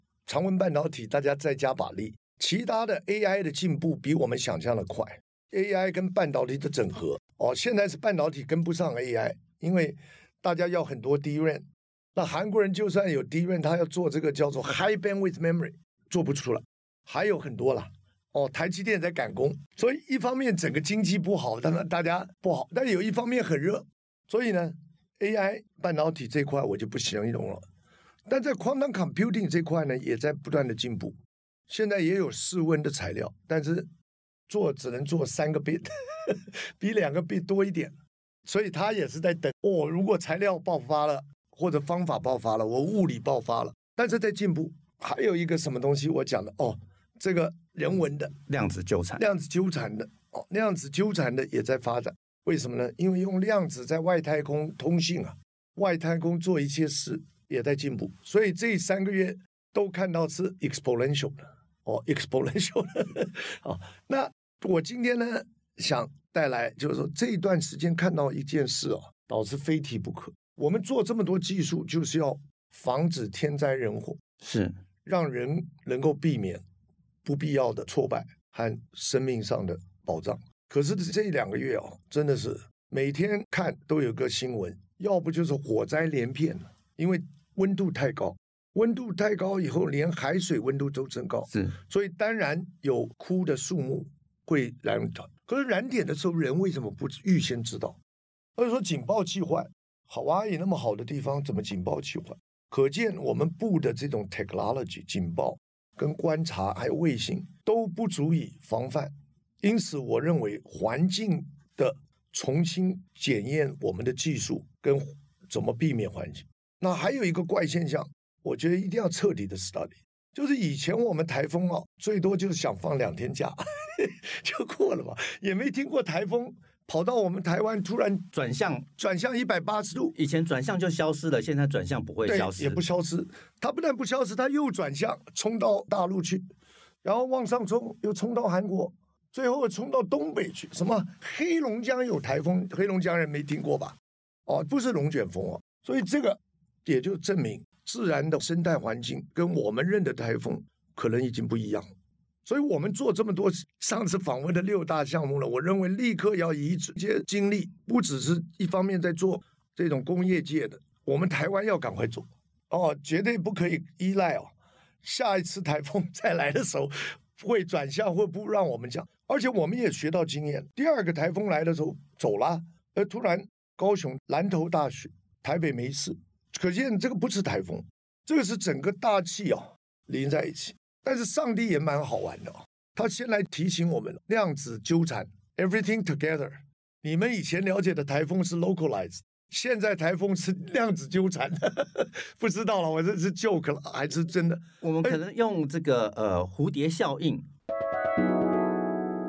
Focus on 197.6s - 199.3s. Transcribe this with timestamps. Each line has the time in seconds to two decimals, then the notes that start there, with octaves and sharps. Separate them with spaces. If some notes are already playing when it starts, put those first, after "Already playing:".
197.69 C#5 E5
197.81 C#5 E5
197.92 D#5 F#5
198.05 C#5 E5
198.17 F#3 B3 D#4 E4 G#4
198.28 F#4
198.41 E4 G#4
198.53 F#4 A4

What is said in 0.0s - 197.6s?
常温半导体，大家再加把力，其他的 AI 的进步比我们想象的快。AI 跟半导体的整合哦，现在是半导体跟不上 AI，因为 大家要很多 DRAM，那韩国人就算有 DRAM，他要做这个叫做 High Bandwidth Memory，做不出了。还有很多了哦，台积电在赶工，所以一方面整个经济不好，当然大家不好，但有一方面很热，所以呢，AI 半导体这块我就不形容了。但在 quantum computing 这块呢，也在不断的进步，现在也有室温的材料，但是 做只能做三个 bit，比两个 bit 多一点，所以它也是在等哦。如果材料爆发了，或者方法爆发了，我物理爆发了，但是在进步。还有一个什么东西我讲的哦。这个人文的量子纠缠，量子纠缠的哦，量子纠缠的也在发展。为什么呢？因为用量子在外太空通信啊，外太空做一切事也在进步。所以这三个月 都看到是 exponential 的 哦， exponential 的。好，那我今天呢想带来就是说这一段时间看到一件事哦，导致非提不可。我们做这么多技术，就是要防止天灾人祸，是让人能够避免。不必要的挫败和生命上的保障。可是这两个月哦，真的是每天看都有个新闻，要不就是火灾连片，因为温度太高，温度太高以后，连海水温度都增高，是，所以当然有枯的树木会燃点。可是燃点的时候，人为什么不预先知道？或者说警报器坏，好啊，有那么好的地方，怎么警报器坏？可见我们布的这种 technology 警报。跟观察还有卫星都不足以防范，因此我认为环境的重新检验我们的技术跟怎么避免环境。那还有一个怪现象，我觉得一定要彻底的 study，就是以前我们台风啊，最多就是想放两天假就过了嘛，也没听过台风。跑到我们台湾，突然转向，转向一百八十度。以前转向就消失了，现在转向不会消失，也不消失。它不但不消失，它又转向，冲到大陆去，然后往上冲，又冲到韩国，最后冲到东北去。什么黑龙江有台风？黑龙江人没听过吧？哦，不是龙卷风哦。所以这个也就证明，自然的生态环境跟我们认的台风可能已经不一样。所以我们做这么多上次访问的六大项目了，我认为立刻要移直接精力，不只是一方面在做这种工业界的，我们台湾要赶快做哦，绝对不可以依赖哦。下一次台风再来的时候，会转向会不让我们讲，而且我们也学到经验。第二个台风来的时候走了，而突然高雄南投大雪，台北没事，可见这个不是台风，这个是整个大气啊连在一起。但是上帝也蛮好玩的哦，他先来提醒我们量子纠缠，everything together。你们以前了解的台风是 localized，现在台风是量子纠缠，不知道了，我这是 joke 了还是真的？我们可能用这个呃蝴蝶效应，